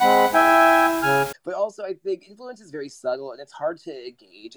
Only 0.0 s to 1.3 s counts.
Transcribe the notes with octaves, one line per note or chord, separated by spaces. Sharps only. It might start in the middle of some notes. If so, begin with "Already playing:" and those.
G#3 C4 F#5 B5
E4 E5 G5 G#5
C#3 G#5 F6